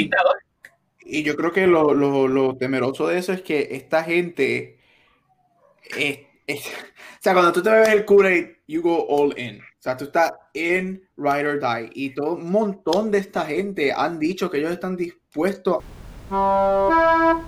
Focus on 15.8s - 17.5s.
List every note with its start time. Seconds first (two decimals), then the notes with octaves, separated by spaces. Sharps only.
16.31 G3
16.89 E4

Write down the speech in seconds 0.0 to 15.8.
dictador. y yo creo que lo, lo- lo temeroso de eso es que esta gente. Es- o sea, cuando tú te bebes el Kool-Aid, you go all in. O sea, tú estás in ride or die. Y todo un montón de esta gente han dicho que ellos están dispuestos